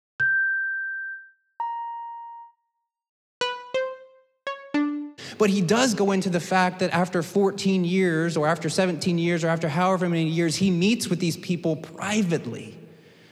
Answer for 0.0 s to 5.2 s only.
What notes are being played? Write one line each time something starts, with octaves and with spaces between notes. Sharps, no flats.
G6
A#5
B4
C5
C#5
D4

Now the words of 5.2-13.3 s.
But he does go into the fact that after 14 years, or after 17 years, or after however many years, he meets with these people privately.